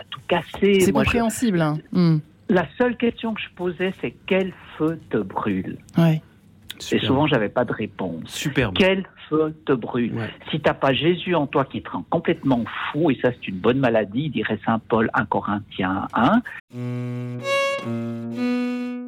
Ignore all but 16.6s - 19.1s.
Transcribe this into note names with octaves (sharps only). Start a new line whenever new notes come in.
B2
C#5
A#2
B3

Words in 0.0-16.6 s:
à tout casser. C'est compréhensible. Hein. Hmm. La seule question que je posais, c'est quel feu te brûle? Ouais. Et souvent, j'avais pas de réponse. Superbe. Quel feu te brûle Si t'as pas Jésus en toi qui te rend complètement fou, et ça c'est une bonne maladie, dirait saint Paul 1 Corinthiens 1,